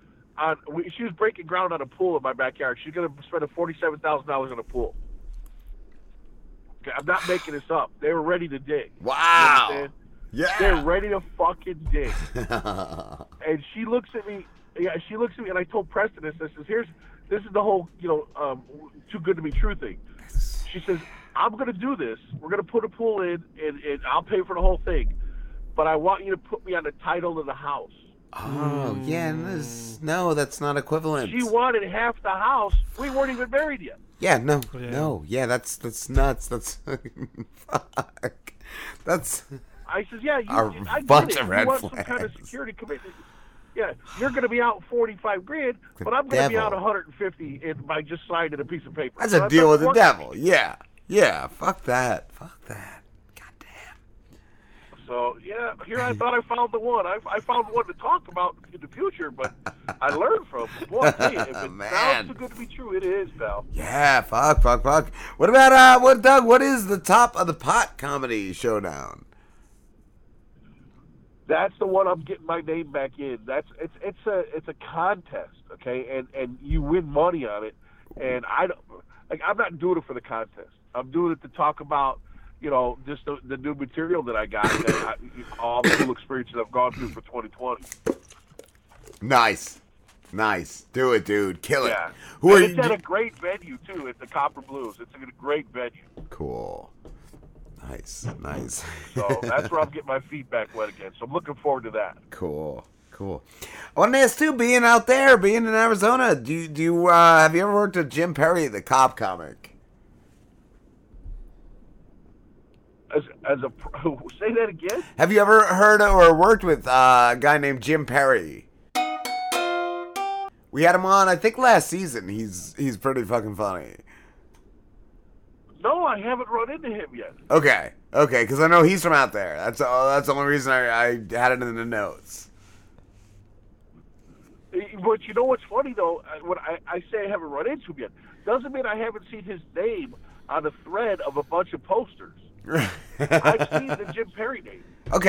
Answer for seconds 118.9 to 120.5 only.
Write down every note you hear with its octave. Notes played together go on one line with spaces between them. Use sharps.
D#4 F#5 D#6
F#5
F4 C5 D#5 F5
G4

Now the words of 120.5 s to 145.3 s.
We had him on, I think, last season. He's he's pretty fucking funny. No, I haven't run into him yet. Okay, okay, because I know he's from out there. That's uh, that's the only reason I, I had it in the notes. But you know what's funny though? When I, I say I haven't run into him yet, doesn't mean I haven't seen his name on a thread of a bunch of posters. I've seen the Jim Perry name. Okay.